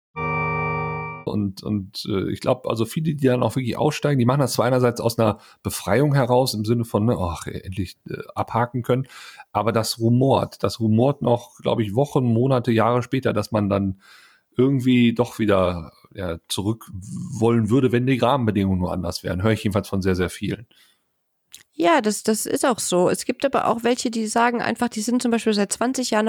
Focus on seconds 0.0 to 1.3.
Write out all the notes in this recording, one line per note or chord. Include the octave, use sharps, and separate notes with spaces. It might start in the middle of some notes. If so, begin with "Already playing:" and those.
E2 A2 D#3 A#5 D6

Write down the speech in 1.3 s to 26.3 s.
Und, und äh, ich glaube, also viele, die dann auch wirklich aussteigen, die machen das zwar einerseits aus einer Befreiung heraus, im Sinne von, ne, ach, endlich äh, abhaken können, aber das rumort, das rumort noch, glaube ich, Wochen, Monate, Jahre später, dass man dann irgendwie doch wieder ja, zurück wollen würde, wenn die Rahmenbedingungen nur anders wären. Höre ich jedenfalls von sehr, sehr vielen. Ja, das, das ist auch so. Es gibt aber auch welche, die sagen einfach, die sind zum Beispiel seit 20 Jahren